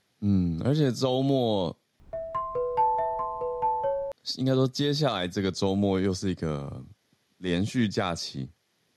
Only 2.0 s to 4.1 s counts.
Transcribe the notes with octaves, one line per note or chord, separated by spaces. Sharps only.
E5
C6
B4
A5
E5
C6
B4
A5
C#5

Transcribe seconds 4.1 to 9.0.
应该说，接下来这个周末又是一个。连续假期，